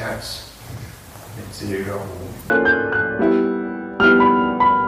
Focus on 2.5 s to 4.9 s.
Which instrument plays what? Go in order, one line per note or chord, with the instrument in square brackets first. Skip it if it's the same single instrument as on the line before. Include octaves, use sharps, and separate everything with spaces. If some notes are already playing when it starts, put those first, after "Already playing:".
Already playing: [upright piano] A#3 C#4 F4 A4 [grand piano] F#6
[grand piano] G6
F#6
[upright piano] G3 B3 E4
[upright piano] G3 B3 E4 [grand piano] F6
[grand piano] B5
B5